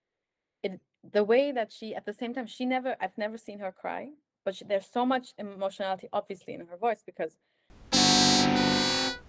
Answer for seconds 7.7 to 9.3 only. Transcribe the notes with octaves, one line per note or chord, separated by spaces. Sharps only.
G1 C4 E4 F#4
B4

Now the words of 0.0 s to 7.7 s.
it the way that she at the same time she never I've never seen her cry, but she, there's so much emotionality obviously in her voice because